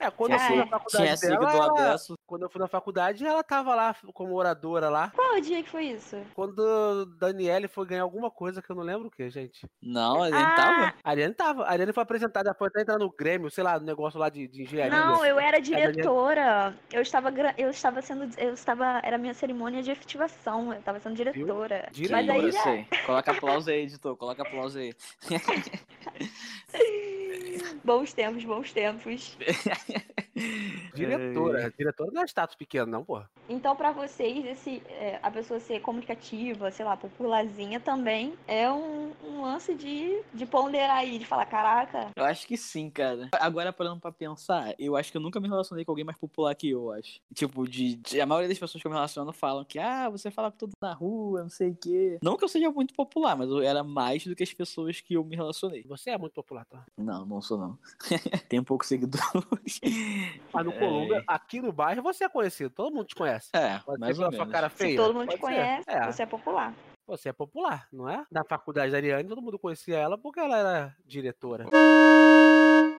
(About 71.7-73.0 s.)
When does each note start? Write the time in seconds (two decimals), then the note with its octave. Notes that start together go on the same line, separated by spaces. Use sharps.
71.73 D#4 C#5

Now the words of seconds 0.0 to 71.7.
É, quando tinha, eu fui na faculdade tinha dela, ela, quando eu fui na faculdade, ela tava lá como oradora lá. Qual dia que foi isso? Quando Daniele foi ganhar alguma coisa que eu não lembro o que, gente. Não, a Ariane ah. tava? A Ariane tava. A Ariane foi apresentada, foi até entrar no Grêmio, sei lá, no negócio lá de, de engenharia. Não, eu era diretora. Eu estava, eu estava sendo, eu estava, era minha cerimônia de efetivação, eu estava sendo diretora. Diretora, Mas aí já... Coloca aplauso aí, editor, coloca aplauso aí. bons tempos, bons tempos. diretora, é... diretora não é status pequeno, não, porra. Então, para vocês, esse, é, a pessoa ser comunicativa, sei lá, popularzinha também é um, um, lance de, de ponderar aí, de falar, caraca. Eu acho que sim, cara. Agora, parando pra pensar, eu acho que eu nunca me relacionei com alguém mais popular que eu, acho. Tipo, de, de a maioria das pessoas que eu me relaciono falam que, ah, você fala com todo na rua, não sei o quê. Não que eu seja muito popular, mas eu era mais do que as pessoas que eu me relacionei. Você é muito popular, tá? Não, não sou não. Tem poucos seguidores. Mas no Colômbia, é... aqui no bairro, você é conhecido, todo mundo te conhece. É, ou sua cara feia. Se todo mundo te conhece, é. você é popular. Você é popular, não é? Na faculdade da Ariane, todo mundo conhecia ela porque ela era diretora.